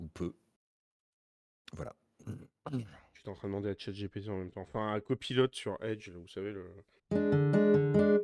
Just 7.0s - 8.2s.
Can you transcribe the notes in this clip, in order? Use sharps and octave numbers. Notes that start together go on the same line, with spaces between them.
G#3 D4
D3
G#3 D4
D3
G#3 D4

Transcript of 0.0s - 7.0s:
ou peu. Voilà. Je suis en train de demander à ChatGPT en même temps. Enfin, un copilote sur Edge, vous savez, le...